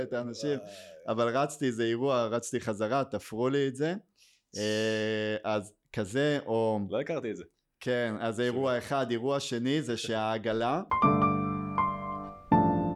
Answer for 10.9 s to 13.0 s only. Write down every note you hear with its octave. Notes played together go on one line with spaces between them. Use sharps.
C6
G2 D3 A3 D6
D6
C6
A1 G2 F3 A3 D4 A5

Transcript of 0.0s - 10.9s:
את האנשים אבל רצתי זה אירוע רצתי חזרה תפרו לי את זה. אה, אז כזה או לא הכרתי את זה כן, אז זה אירוע אחד. אירוע שני זה שהעגלה,